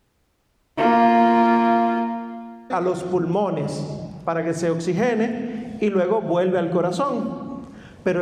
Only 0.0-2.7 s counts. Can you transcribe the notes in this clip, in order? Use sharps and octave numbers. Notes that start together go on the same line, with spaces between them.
A#3 F4